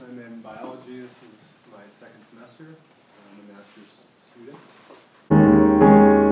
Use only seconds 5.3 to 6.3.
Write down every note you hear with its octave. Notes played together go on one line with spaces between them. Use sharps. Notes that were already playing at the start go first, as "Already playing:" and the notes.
Already playing: D#2 D#3 G#3 C#4 G#4
D#2
D#3 G#3 C#4 G#4